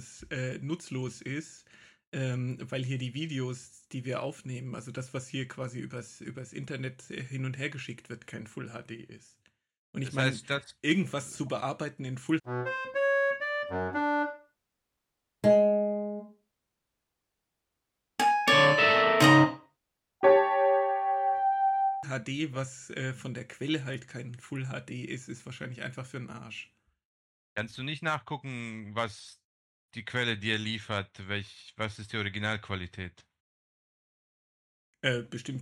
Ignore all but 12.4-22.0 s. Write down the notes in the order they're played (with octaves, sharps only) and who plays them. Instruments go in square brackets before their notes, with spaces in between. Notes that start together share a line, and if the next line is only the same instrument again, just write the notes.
[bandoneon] B2
C5
C#5
D5
F#2
D4
[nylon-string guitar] G#3
[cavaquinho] G#5
[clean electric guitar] D3 C#5 [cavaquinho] D5
[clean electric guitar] A4 A#4 E5
[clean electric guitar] C#3 D#4 [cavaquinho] C5 D#5 A#5
[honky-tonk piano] G4 C#5 A5 [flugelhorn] G5